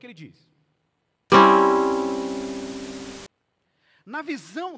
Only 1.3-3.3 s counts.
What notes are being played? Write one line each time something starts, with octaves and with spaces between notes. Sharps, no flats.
G3 C4 C#4 E4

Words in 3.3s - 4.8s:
Na visão